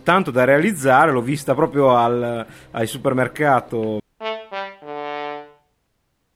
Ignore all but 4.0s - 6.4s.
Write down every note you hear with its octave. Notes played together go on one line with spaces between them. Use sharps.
A3
G3
D3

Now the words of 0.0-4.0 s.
tanto da realizzare, l'ho vista proprio al, al supermercato,